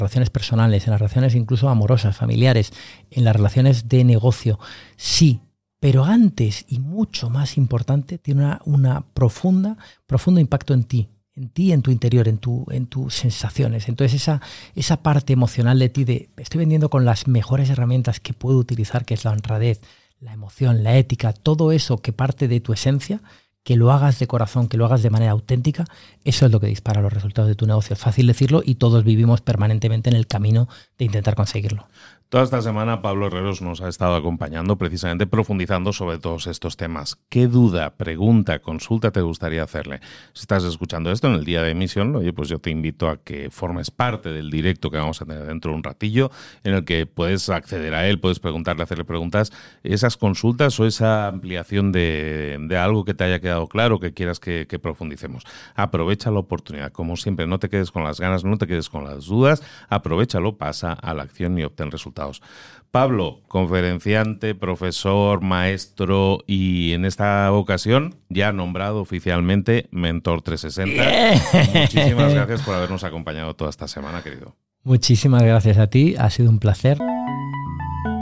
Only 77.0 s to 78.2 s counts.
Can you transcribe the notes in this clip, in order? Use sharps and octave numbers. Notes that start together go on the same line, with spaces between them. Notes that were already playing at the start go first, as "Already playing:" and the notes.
Already playing: B3 E5 F#5 B5
A5
C#3 B5
B5
E2
A5
A3 F#5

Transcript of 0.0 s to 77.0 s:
relaciones personales, en las relaciones incluso amorosas, familiares, en las relaciones de negocio. Sí, pero antes y mucho más importante, tiene una, una profunda, profundo impacto en ti, en ti, en tu interior, en, tu, en tus sensaciones. Entonces esa, esa parte emocional de ti de estoy vendiendo con las mejores herramientas que puedo utilizar, que es la honradez, la emoción, la ética, todo eso que parte de tu esencia, que lo hagas de corazón, que lo hagas de manera auténtica, eso es lo que dispara los resultados de tu negocio. Es fácil decirlo y todos vivimos permanentemente en el camino de intentar conseguirlo. Toda esta semana Pablo Herreros nos ha estado acompañando precisamente profundizando sobre todos estos temas. ¿Qué duda, pregunta, consulta te gustaría hacerle? Si estás escuchando esto en el día de emisión, oye, pues yo te invito a que formes parte del directo que vamos a tener dentro de un ratillo, en el que puedes acceder a él, puedes preguntarle, hacerle preguntas, esas consultas o esa ampliación de, algo que te haya quedado claro, que quieras que, que profundicemos. Aprovecha la oportunidad, como siempre, no te quedes con las ganas, no te quedes con las dudas, aprovechalo, pasa a la acción y obtén resultados Pablo, conferenciante, profesor, maestro y en esta ocasión ya nombrado oficialmente Mentor 360. Muchísimas gracias por habernos acompañado toda esta semana, querido. Muchísimas gracias a ti, ha sido un placer.